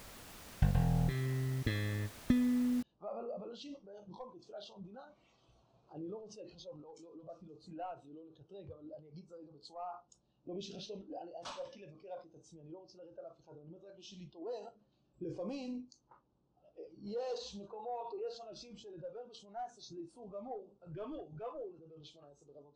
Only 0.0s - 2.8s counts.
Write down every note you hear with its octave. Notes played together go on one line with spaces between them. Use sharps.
G1
E1
C3
G#2
B3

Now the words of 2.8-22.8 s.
אבל, אנשים, בכל מקרה, תפילה של המדינה, אני לא רוצה, עכשיו, לא, לא, לא באתי להוציא לעז ולא לקטרג, אבל אני אגיד את זה רגע בצורה, לא בשביל חשוב, אני, אני דרכי לבקר רק את עצמי, אני לא רוצה לרדת על אף אחד, אני אומר את זה רק בשביל להתעורר, לפעמים יש מקומות או יש אנשים שלדבר ב-18 שזה איסור גמור, גמור, גמור לדבר ב-18 ברזות